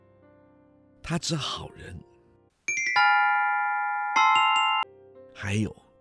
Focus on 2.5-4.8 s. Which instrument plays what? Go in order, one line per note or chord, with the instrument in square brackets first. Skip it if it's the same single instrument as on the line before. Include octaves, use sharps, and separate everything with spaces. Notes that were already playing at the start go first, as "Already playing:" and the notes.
[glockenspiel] D7
C7
B6
G#5 B5 F6 A6
A5 C6 E6 C7
F7
F7